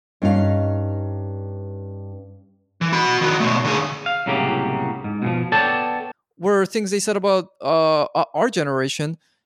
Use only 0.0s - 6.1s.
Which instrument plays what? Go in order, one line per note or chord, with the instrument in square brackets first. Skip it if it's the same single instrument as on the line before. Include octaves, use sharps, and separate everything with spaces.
[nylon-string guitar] G2 C#4 D#4 A4 F5
[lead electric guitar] E3
F#4 B5
D#3 F#4
B2 A3
D3 G#4
[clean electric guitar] F5
C2 A2 C#3 F#3 A#3 G4
G#2
B2 E3 F3
B3 A4 C#5 D5 G5 A5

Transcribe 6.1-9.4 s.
were things they said about uh, our generation